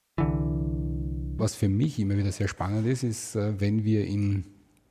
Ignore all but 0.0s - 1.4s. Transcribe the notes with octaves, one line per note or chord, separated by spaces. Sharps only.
C2 D3 E3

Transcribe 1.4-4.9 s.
was für mich immer wieder sehr spannend ist, ist, wenn wir in